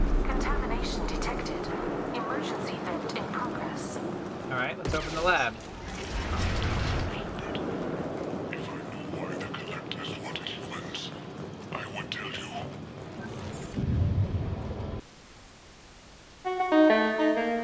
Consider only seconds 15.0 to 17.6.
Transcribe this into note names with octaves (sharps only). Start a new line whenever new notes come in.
F#4
F#4
D#4
A3
D#4
A#3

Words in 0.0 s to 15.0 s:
Contamination detected. Emergency vent in progress. Alright, let's open the lab. I would tell you.